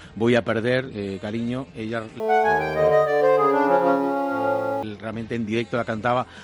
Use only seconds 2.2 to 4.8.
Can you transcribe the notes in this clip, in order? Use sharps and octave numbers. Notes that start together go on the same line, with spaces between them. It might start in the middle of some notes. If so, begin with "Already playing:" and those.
Already playing: A3
F#5
D#2 G#5
G5
D3 D#5
D#5
D3 D5
C5
C#3 G#4
D4
F3 C#4
C#4
F3
A2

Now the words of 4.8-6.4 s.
realmente en directo la cantaba